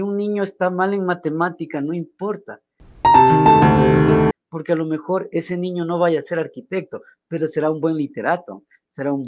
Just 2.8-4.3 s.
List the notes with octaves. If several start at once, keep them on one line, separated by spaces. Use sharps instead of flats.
A#5
C3 A5
D#3
A3 A5
D2
C3
D#3
A3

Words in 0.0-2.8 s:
un niño está mal en matemática, no importa